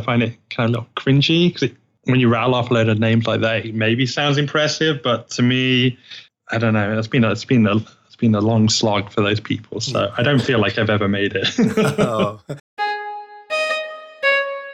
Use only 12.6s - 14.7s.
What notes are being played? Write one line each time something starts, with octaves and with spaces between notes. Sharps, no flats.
G#4
D#5
C#5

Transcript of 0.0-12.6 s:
I find it kind of a little cringy because when you rattle off a load of names like that, it maybe sounds impressive, but to me, I don't know. It's been a, it's been a it's been a long slog for those people. So I don't feel like I've ever made it. oh,